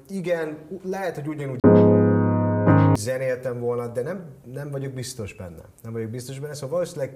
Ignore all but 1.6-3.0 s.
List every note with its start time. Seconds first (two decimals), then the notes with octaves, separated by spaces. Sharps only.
1.64 G#2 F3 G#3 B3
2.66 G#2 D#3 G#3 C#4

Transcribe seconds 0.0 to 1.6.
igen, lehet, hogy ugyanúgy